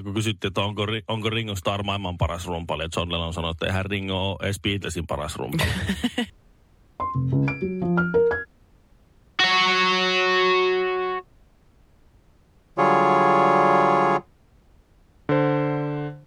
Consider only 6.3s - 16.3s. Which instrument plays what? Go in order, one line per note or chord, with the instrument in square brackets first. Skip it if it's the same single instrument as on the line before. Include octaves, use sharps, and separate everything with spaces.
[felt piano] C6
F1
C#2
D7
F#3
F3
F6
A#4
G#6
[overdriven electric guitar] F#4 C#5
[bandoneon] D3 F#3 G3 F4 G#4 C#5
[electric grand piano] D3 C5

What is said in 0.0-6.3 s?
kun kysyttiin, että onko, onko Ringo Starr maailman paras rumpali, että John Lennon sanoi, että eihän Ringo ole edes Beatlesin paras rumpali.